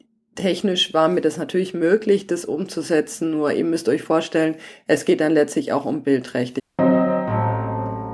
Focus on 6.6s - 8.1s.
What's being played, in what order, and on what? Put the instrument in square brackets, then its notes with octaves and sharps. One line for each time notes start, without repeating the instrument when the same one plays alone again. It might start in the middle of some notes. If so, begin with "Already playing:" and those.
[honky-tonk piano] F#3 C4 D#5
[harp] A1